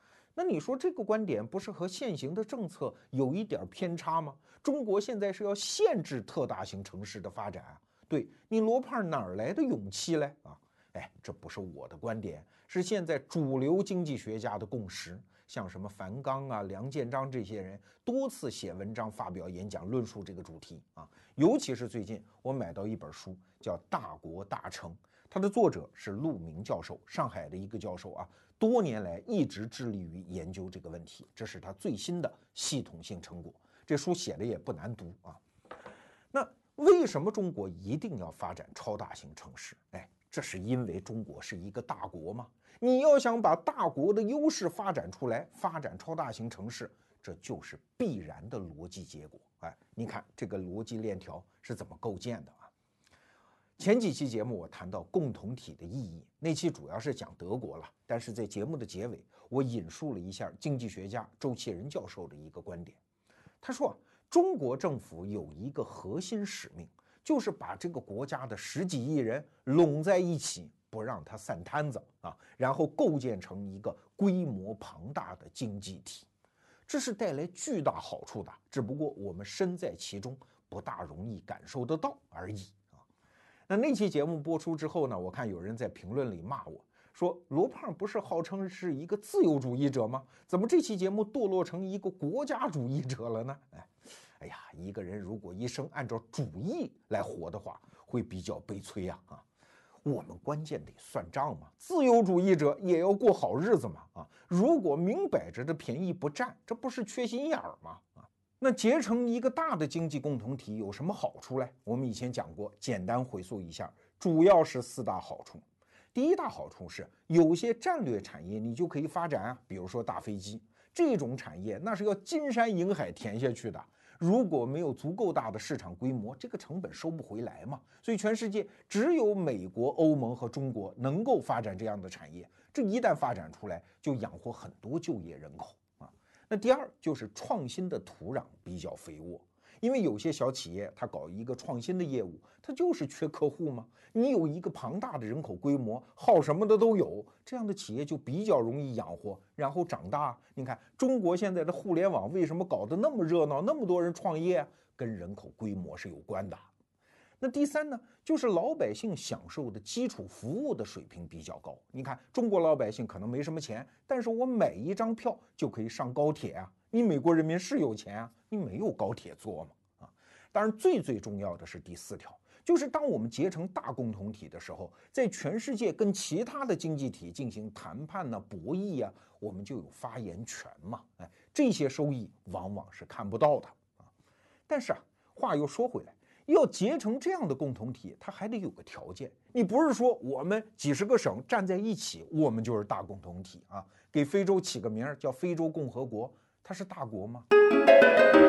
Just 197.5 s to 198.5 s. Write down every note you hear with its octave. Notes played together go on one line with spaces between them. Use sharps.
G#4
C#4 E4
C5 C#5 E5 G#5
B4 D5
C5 D#5
D#4 E4 G4 C#5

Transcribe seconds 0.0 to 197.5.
那你说这个观点不是和现行的政策有一点偏差吗？中国现在是要限制特大型城市的发展啊？对你罗胖哪来的勇气嘞？啊，哎，这不是我的观点，是现在主流经济学家的共识。像什么樊纲啊、梁建章这些人多次写文章、发表演讲，论述这个主题啊。尤其是最近我买到一本书，叫《大国大成》，它的作者是陆明教授，上海的一个教授啊，多年来一直致力于研究这个问题，这是他最新的系统性成果。这书写的也不难读啊。那为什么中国一定要发展超大型城市？哎。这是因为中国是一个大国吗？你要想把大国的优势发展出来，发展超大型城市，这就是必然的逻辑结果。哎，你看这个逻辑链条是怎么构建的啊？前几期节目我谈到共同体的意义，那期主要是讲德国了。但是在节目的结尾，我引述了一下经济学家周其仁教授的一个观点，他说，中国政府有一个核心使命。就是把这个国家的十几亿人拢在一起，不让他散摊子啊，然后构建成一个规模庞大的经济体，这是带来巨大好处的。只不过我们身在其中，不大容易感受得到而已啊。那那期节目播出之后呢，我看有人在评论里骂我说：“罗胖不是号称是一个自由主义者吗？怎么这期节目堕落成一个国家主义者了呢？”哎。哎呀，一个人如果一生按照主义来活的话，会比较悲催呀！啊，我们关键得算账嘛。自由主义者也要过好日子嘛！啊，如果明摆着的便宜不占，这不是缺心眼儿吗？啊，那结成一个大的经济共同体有什么好处嘞？我们以前讲过，简单回溯一下，主要是四大好处。第一大好处是，有些战略产业你就可以发展啊，比如说大飞机这种产业，那是要金山银海填下去的。如果没有足够大的市场规模，这个成本收不回来嘛。所以全世界只有美国、欧盟和中国能够发展这样的产业。这一旦发展出来，就养活很多就业人口啊。那第二就是创新的土壤比较肥沃。因为有些小企业，它搞一个创新的业务，它就是缺客户嘛。你有一个庞大的人口规模，好什么的都有，这样的企业就比较容易养活，然后长大。你看中国现在的互联网为什么搞得那么热闹，那么多人创业，跟人口规模是有关的。那第三呢，就是老百姓享受的基础服务的水平比较高。你看中国老百姓可能没什么钱，但是我买一张票就可以上高铁啊。你美国人民是有钱啊，你没有高铁坐嘛？啊，当然最最重要的是第四条，就是当我们结成大共同体的时候，在全世界跟其他的经济体进行谈判呢、博弈啊，我们就有发言权嘛。哎，这些收益往往是看不到的啊。但是啊，话又说回来，要结成这样的共同体，它还得有个条件。你不是说我们几十个省站在一起，我们就是大共同体啊？给非洲起个名儿叫非洲共和国。它是大国吗？